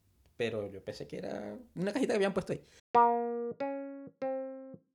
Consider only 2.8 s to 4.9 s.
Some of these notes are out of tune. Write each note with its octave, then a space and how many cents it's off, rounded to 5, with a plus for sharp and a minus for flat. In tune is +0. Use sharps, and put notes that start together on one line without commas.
A#3 +25
C#4 -5
C4 +20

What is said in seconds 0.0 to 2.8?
pero yo pensé que era una cajita que habían puesto ahí.